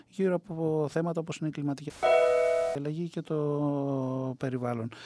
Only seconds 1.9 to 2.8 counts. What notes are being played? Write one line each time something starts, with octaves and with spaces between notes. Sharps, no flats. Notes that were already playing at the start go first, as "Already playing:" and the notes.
B4 D#5 E5 F#5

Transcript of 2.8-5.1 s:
αλλαγή και το περιβάλλον.